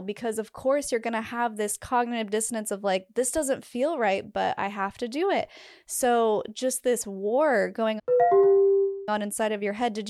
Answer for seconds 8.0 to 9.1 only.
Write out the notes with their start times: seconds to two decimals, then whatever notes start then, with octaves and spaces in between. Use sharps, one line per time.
8.08 B4
8.20 F5
8.31 G4
8.43 G4